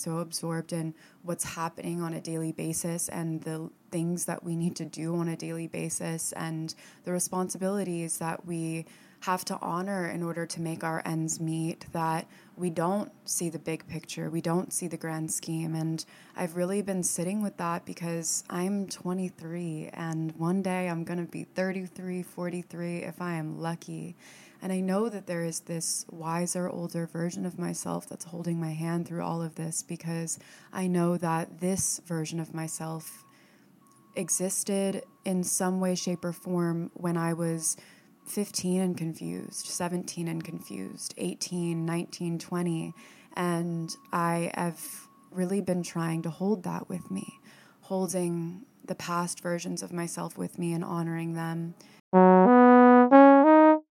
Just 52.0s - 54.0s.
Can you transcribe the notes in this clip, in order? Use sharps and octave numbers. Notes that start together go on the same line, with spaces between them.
F#3
B3
C#4
D#4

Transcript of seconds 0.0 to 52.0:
so absorbed in what's happening on a daily basis and the things that we need to do on a daily basis and the responsibilities that we have to honor in order to make our ends meet that we don't see the big picture, we don't see the grand scheme. And I've really been sitting with that because I'm 23 and one day I'm going to be 33, 43 if I am lucky. And I know that there is this wiser, older version of myself that's holding my hand through all of this because I know that this version of myself existed in some way, shape, or form when I was 15 and confused, 17 and confused, 18, 19, 20. And I have really been trying to hold that with me, holding the past versions of myself with me and honoring them.